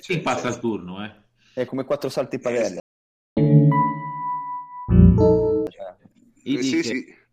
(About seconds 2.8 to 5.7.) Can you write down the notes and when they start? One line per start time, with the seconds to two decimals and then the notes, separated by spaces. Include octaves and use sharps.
3.37 D3 D#3 A3 C#4
3.72 B5
4.89 A#1 F2 A#2 F3 G3
5.18 D#4 A4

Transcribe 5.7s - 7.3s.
Eh, sì. cioè. Gli sì, sì.